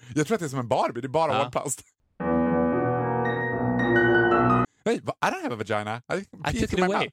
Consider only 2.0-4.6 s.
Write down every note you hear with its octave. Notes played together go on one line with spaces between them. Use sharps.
E2
E2
B2
A#3
A#3 A#6
B1
A#2 A#6
F#6
F#3
F#6
B1 E6
D#6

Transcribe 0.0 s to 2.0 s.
Jag tror att det är som en Barbie, det är bara Ja. hårplast.